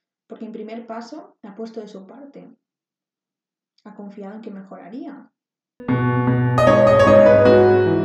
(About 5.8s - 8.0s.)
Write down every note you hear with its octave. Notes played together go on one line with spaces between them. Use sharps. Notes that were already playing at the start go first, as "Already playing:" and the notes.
Already playing: B3
B2
B2
D#5
G#2 C#5
D#5
C#5
G#2 D#5
B4
G#2 F#4
E3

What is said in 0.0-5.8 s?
porque en primer paso ha puesto de su parte. ha confiado en que mejoraría.